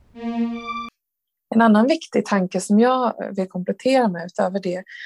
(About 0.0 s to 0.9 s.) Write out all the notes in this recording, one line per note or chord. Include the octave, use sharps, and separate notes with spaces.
A#3
D6